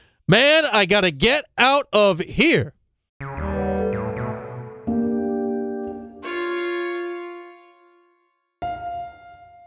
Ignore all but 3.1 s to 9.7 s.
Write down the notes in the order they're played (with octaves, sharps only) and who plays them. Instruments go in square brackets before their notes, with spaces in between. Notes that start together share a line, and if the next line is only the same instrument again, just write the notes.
[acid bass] C#3
[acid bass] D#2 [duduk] G3
[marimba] B4 C#5 F#5
A4
[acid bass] A2
[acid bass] B2 [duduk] A3
[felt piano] A#3 [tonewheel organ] D4 G4
[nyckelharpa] F4 C#5
[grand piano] F5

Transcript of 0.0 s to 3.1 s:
man, I got to get out of here.